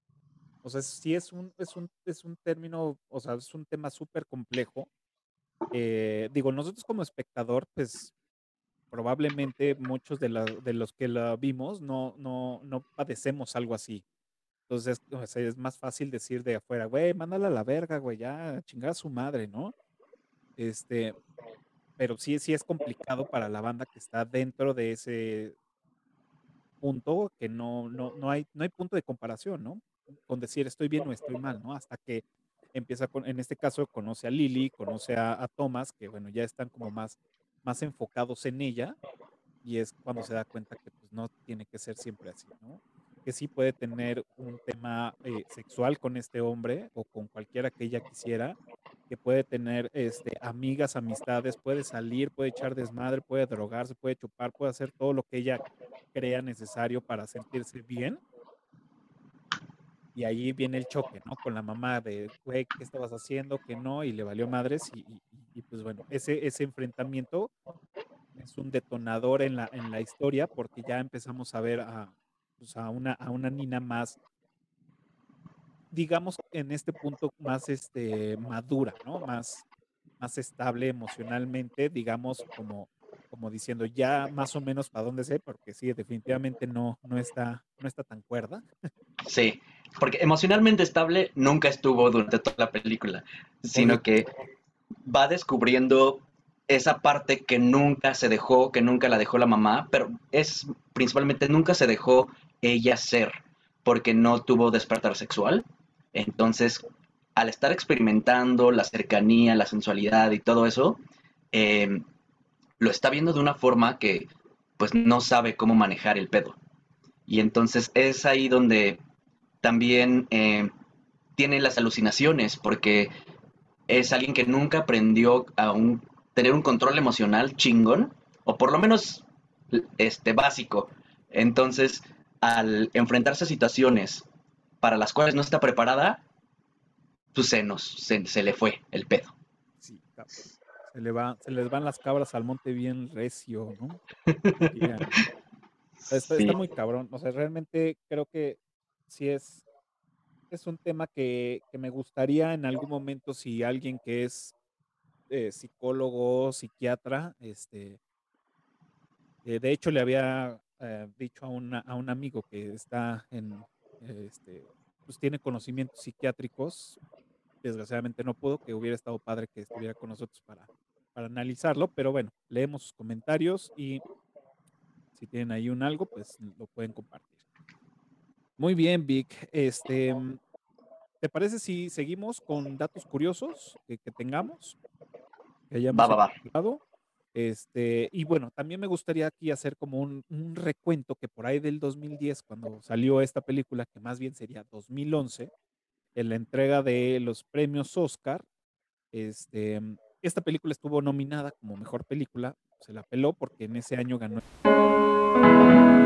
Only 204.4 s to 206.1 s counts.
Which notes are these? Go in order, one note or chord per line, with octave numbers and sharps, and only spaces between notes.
G#3 C#4
B3
E3 G#3
B3
E3 G#3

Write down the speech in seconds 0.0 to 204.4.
o sea, sí es un, es un, es un término, o sea, es un tema súper complejo. Eh, digo, nosotros como espectador, pues probablemente muchos de, de los que la vimos no, no, no padecemos algo así. Entonces, es más fácil decir de afuera, güey, mándala a la verga, güey, ya, chingar a su madre, ¿no? Este, pero sí, sí es complicado para la banda que está dentro de ese punto que no, no, no hay, no hay punto de comparación, ¿no? Con decir estoy bien o estoy mal, ¿no? Hasta que empieza con, en este caso, conoce a Lily, conoce a, a Thomas, que bueno, ya están como más, más enfocados en ella, y es cuando se da cuenta que pues no tiene que ser siempre así. Que sí puede tener un tema eh, sexual con este hombre o con cualquiera que ella quisiera, que puede tener este, amigas, amistades, puede salir, puede echar desmadre, puede drogarse, puede chupar, puede hacer todo lo que ella crea necesario para sentirse bien. Y ahí viene el choque, ¿no? Con la mamá de, güey, ¿qué estabas haciendo? Que no, y le valió madres. Y, pues bueno, ese, ese enfrentamiento es un detonador en la, en la historia porque ya empezamos a ver a, pues, a, una, a una Nina más, digamos, en este punto más este, madura, ¿no? Más, más estable emocionalmente, digamos, como, como diciendo ya más o menos para dónde sé, porque sí, definitivamente no, no, está, no está tan cuerda. Sí, porque emocionalmente estable nunca estuvo durante toda la película, sino que va descubriendo esa parte que nunca se dejó, que nunca la dejó la mamá, pero es principalmente nunca se dejó ella ser, porque no tuvo despertar sexual. Entonces, al estar experimentando la cercanía, la sensualidad y todo eso, eh, lo está viendo de una forma que pues no sabe cómo manejar el pedo. Y entonces es ahí donde también eh, tiene las alucinaciones, porque es alguien que nunca aprendió a un, tener un control emocional chingón, o por lo menos este, básico. Entonces, al enfrentarse a situaciones para las cuales no está preparada, pues se, nos, se, se le fue el pedo. Sí. Se, le va, se les van las cabras al monte bien recio, ¿no? Dirían. Está, Sí. está muy cabrón. O sea, realmente creo que sí es, es un tema que, que me gustaría en algún momento si alguien que es eh, psicólogo, psiquiatra, este, eh, de hecho le había eh, dicho a, una- a un amigo que está en, eh, este, pues tiene conocimientos psiquiátricos, desgraciadamente no pudo, que hubiera estado padre que estuviera con nosotros para, para analizarlo, pero bueno, leemos sus comentarios y si tienen ahí un algo, pues lo pueden compartir. Muy bien, Vic. Este, ¿te parece si seguimos con datos curiosos que, que tengamos? Que hayamos Va, va, va. encontrado? Este, y bueno, también me gustaría aquí hacer como un, un recuento que por ahí del 2010, cuando salió esta película, que más bien sería 2011, en la entrega de los premios Oscar, este, esta película estuvo nominada como mejor película, se la peló porque en ese año ganó